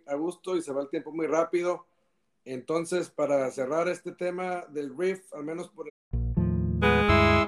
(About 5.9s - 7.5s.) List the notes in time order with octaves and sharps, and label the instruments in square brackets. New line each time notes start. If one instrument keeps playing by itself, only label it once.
[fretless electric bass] A#1
D#2 A2 F3
[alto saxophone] G#3 [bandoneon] B3 B4
[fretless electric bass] D2 G2 [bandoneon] E4 C6 E6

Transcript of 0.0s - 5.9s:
a gusto y se va el tiempo muy rápido. Entonces, para cerrar este tema del riff, al menos por